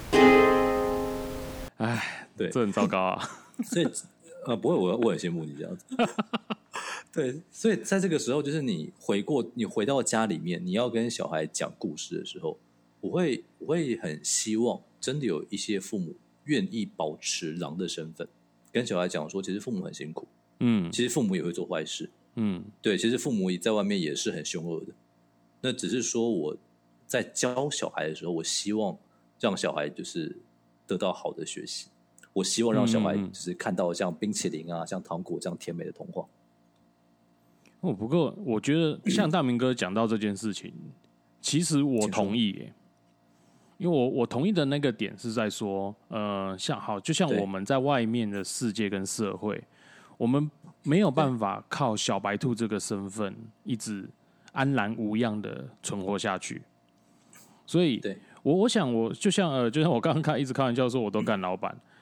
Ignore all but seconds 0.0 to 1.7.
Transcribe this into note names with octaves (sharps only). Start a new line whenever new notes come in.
C4 G#4 A4 D#5